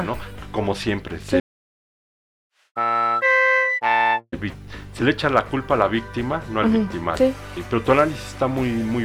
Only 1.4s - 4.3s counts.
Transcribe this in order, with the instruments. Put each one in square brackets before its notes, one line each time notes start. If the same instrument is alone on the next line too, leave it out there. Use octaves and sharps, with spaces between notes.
[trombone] A#2 [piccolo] E6
[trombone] C5 [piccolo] B6
[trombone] A#2 [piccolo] A5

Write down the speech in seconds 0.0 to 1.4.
¿no? Como siempre, se,